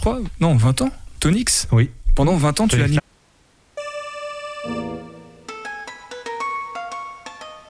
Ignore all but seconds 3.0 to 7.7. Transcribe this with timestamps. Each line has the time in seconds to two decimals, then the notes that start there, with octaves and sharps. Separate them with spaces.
3.77 D5 E7
4.65 A1 E2 A#3
5.48 A4
5.65 G#5
5.87 B5
6.11 B4
6.26 A#4
6.40 C#6
6.75 F5
6.92 C#6
7.26 A5
7.41 D#5